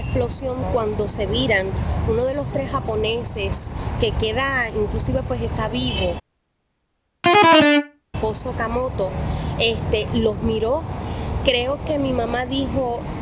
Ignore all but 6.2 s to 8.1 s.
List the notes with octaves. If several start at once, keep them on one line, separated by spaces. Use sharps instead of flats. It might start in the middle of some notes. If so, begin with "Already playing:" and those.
F4
G#4
E4
D#4
D4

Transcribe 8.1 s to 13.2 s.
Koso Kamoto, este, los miró. Creo que mi mamá dijo,